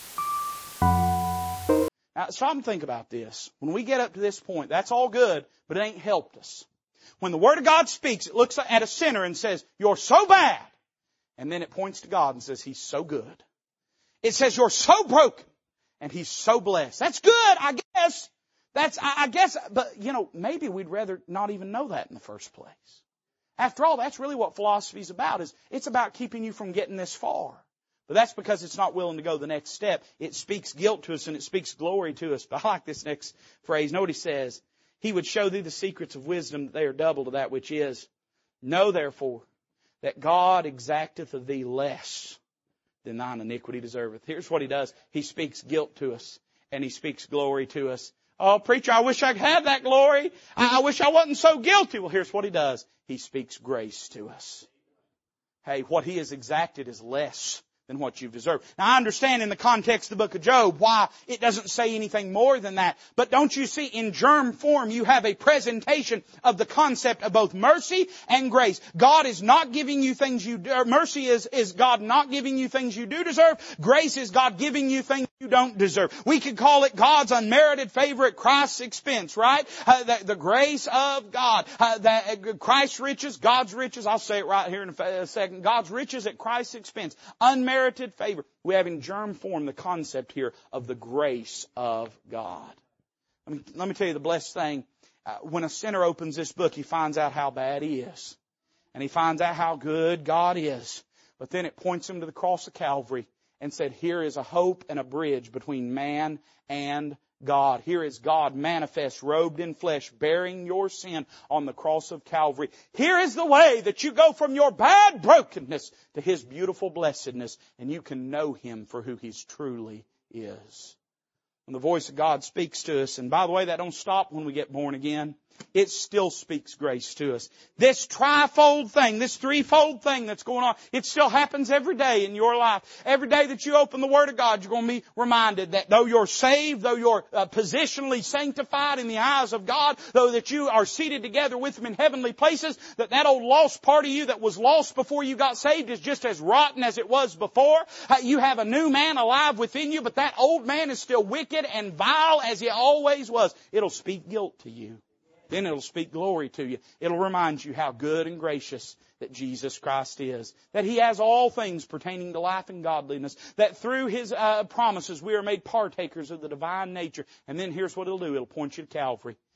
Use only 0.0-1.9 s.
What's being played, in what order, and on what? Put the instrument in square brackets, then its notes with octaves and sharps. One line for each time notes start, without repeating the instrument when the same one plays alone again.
[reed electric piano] D6
F2 F#5 B5
D#4 A#4 C5